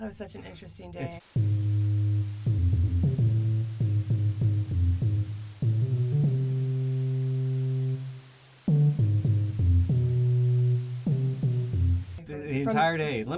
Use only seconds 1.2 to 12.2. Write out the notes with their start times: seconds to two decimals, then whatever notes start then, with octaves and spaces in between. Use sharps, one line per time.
1.36 G#2
2.46 G#2
2.58 F2
2.73 E2
2.84 G#2
2.88 F2
3.03 C3
3.19 A2
3.80 G#2
4.10 G#2
4.41 G#2
4.71 F2
5.02 G#2
5.62 A2
5.82 C3
5.93 B2
6.12 D3
6.24 C3
8.68 D3
8.99 G#2
9.25 A2
9.29 G#2
9.59 F2
9.89 B2
11.07 D3
11.12 C3
11.43 B2
11.73 F2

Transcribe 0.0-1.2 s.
was such an interesting day. It's